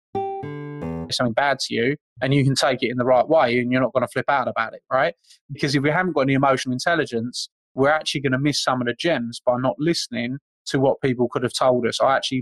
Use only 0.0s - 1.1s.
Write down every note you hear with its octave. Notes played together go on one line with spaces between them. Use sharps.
G4
D3
E2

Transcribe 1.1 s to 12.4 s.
something bad to you and you can take it in the right way and you're not going to flip out about it right? Because if we haven't got any emotional intelligence we're actually going to miss some of the gems by not listening to what people could have told us. I actually